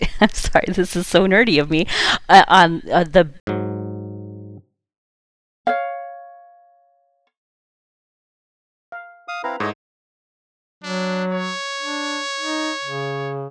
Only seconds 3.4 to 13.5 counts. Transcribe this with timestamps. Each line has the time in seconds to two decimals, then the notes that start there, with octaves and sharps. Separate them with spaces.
3.47 G#2 F#3
5.67 C#5 F5
8.92 F5
9.28 F5 D#6
9.44 C4 E4 B4 F5 A#5
9.60 G#2 A3 E4 A4 C#5 D#5
10.84 F#3 D4
11.32 C#5
11.81 D4
12.39 D#4
12.84 C#3